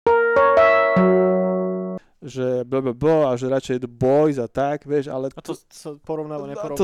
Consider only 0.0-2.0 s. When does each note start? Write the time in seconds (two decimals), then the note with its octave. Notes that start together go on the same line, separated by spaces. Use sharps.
0.07 A#4
0.36 C#5
0.57 E5
0.96 F#3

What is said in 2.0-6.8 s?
že blablabla a že radšej The Boys a tak, vieš, ale A to sa porovnáva, No, to